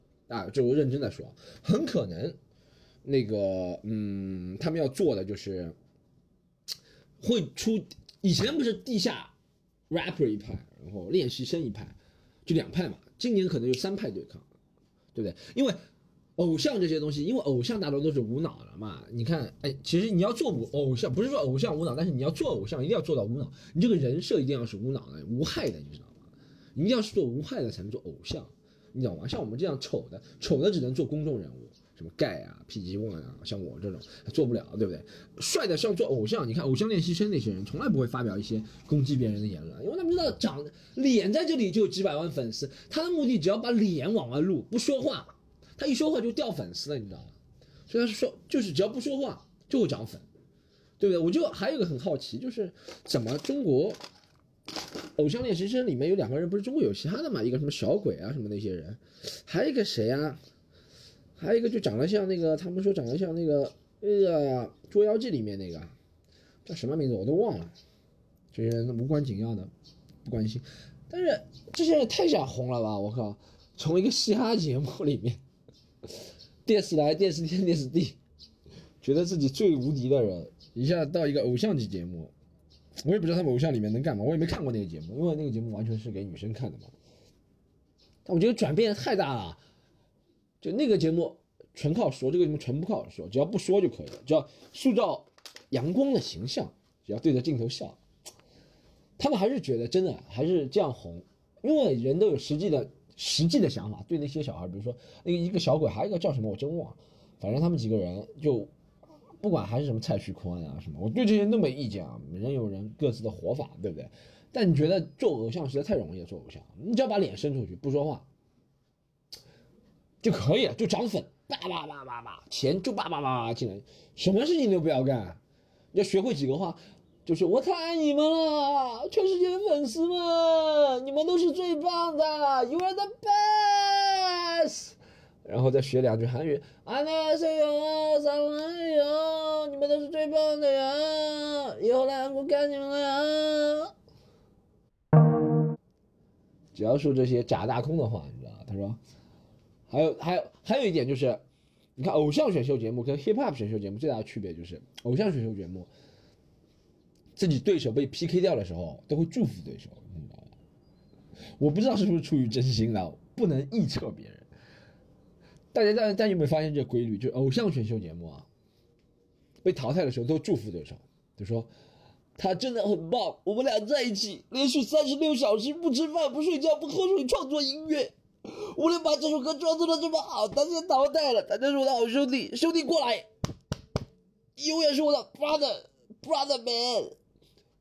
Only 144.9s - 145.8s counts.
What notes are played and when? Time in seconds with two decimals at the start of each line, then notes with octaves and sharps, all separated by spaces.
145.13 D#3 A#3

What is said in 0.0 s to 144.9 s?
啊，这我认真的说，很可能。那个，嗯，他们要做的就是会出，以前不是地下 rapper 一派，然后练习生一派，就两派嘛。今年可能就三派对抗，对不对？因为偶像这些东西，因为偶像大多都是无脑的嘛。你看，哎，其实你要做偶像，不是说偶像无脑，但是你要做偶像，一定要做到无脑。你这个人设一定要是无脑的、无害的，你知道吗？你一定要是做无害的才能做偶像，你知道吗？像我们这样丑的，丑的只能做公众人物。什么盖啊，PG One 啊，像我这种 做不了，对不对？帅的像做偶像，你看偶像练习生那些人，从来不会发表一些攻击别人的言论，因为他们知道长脸在这里就有几百万粉丝，他的目的只要把脸往外露，不说话，他一说话就掉粉丝了，你知道吗？所以他是说就是只要不说话就会涨粉，对不对？我就还有个很好奇，就是怎么中国偶像练习生里面有两个人不是中国有嘻哈的嘛？一个什么小鬼啊什么那些人，还有一个谁啊？还有一个就长得像那个，他们说长得像那个那个《捉妖记》里面那个叫什么名字我都忘了，这些无关紧要的，不关心。但是这些人太想红了吧！我靠，从一个嘻哈节目里面，电视来电视天电视地，觉得自己最无敌的人，一下到一个偶像级节目，我也不知道他们偶像里面能干嘛，我也没看过那个节目，因为那个节目完全是给女生看的嘛。但我觉得转变太大了。就那个节目纯靠说，这个节目全不靠说，只要不说就可以了，只要塑造阳光的形象，只要对着镜头笑，他们还是觉得真的还是这样红，因为人都有实际的实际的想法。对那些小孩，比如说那个一个小鬼，还有一个叫什么我真忘了，反正他们几个人就不管还是什么蔡徐坤啊什么，我对这些都没意见啊，人有人各自的活法，对不对？但你觉得做偶像实在太容易了，做偶像，你只要把脸伸出去，不说话。就可以了，就涨粉，叭叭叭叭叭，钱就叭叭叭叭进来，什么事情都不要干，你要学会几个话，就是我太爱你们了，全世界的粉丝们，你们都是最棒的，You are the best。 然后再学两句韩语，아나세 요， 사랑해 요， 你们都是最棒的呀，以后来韩国看你们了呀。